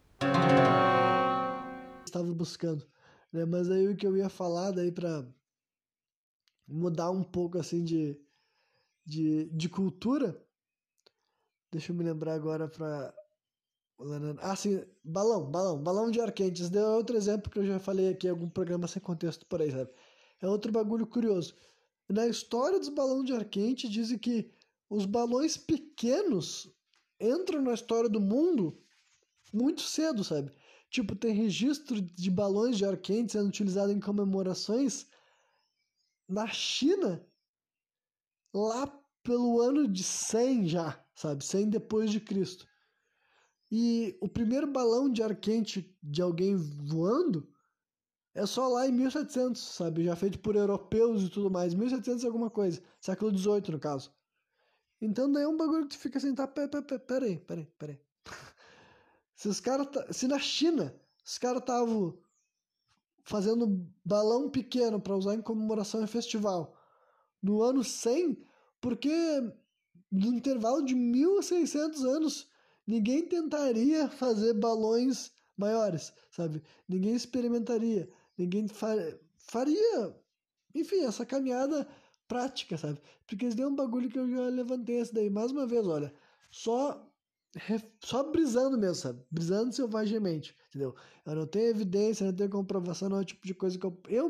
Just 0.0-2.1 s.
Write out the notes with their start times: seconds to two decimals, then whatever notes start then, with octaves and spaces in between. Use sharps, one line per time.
0.21 C#3 F#3 C4 F#4
0.34 F3
0.42 D#3
0.49 C#3
0.57 C3
0.65 A#2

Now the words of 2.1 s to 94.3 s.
estavam buscando. Né? Mas aí o que eu ia falar daí pra mudar um pouco assim de, de, de cultura. Deixa eu me lembrar agora pra. Ah, sim, balão, balão, balão de ar quente. Isso deu outro exemplo que eu já falei aqui em algum programa sem contexto por aí, sabe? É outro bagulho curioso. Na história dos balões de ar quente, dizem que os balões pequenos entram na história do mundo muito cedo, sabe? Tipo, tem registro de balões de ar quente sendo utilizados em comemorações na China lá pelo ano de 100 já, sabe? 100 depois de Cristo. E o primeiro balão de ar quente de alguém voando é só lá em 1700, sabe? Já feito por europeus e tudo mais. 1700 alguma coisa. Século XVIII, no caso. Então daí é um bagulho que tu fica assim, tá, peraí, peraí, peraí. se os caras, se na China, os caras estavam fazendo balão pequeno para usar em comemoração em festival no ano 100, porque no intervalo de 1600 anos ninguém tentaria fazer balões maiores, sabe? Ninguém experimentaria, ninguém faria, enfim, essa caminhada prática, sabe? Porque isso daí um bagulho que eu já levantei esse daí. Mais uma vez, olha, só só brisando mesmo, sabe? Brisando selvagemente, entendeu? Eu não tenho evidência, não tenho comprovação, não é o tipo de coisa que eu, eu